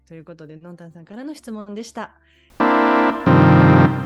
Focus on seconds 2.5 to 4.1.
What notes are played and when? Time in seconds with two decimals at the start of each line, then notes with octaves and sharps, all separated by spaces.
2.60 A#3 C4 D4 E4
3.26 G2 C3 D#3 F3 C4